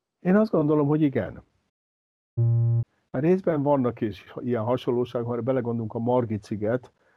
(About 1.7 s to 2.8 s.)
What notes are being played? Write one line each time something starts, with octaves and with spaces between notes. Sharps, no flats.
A#2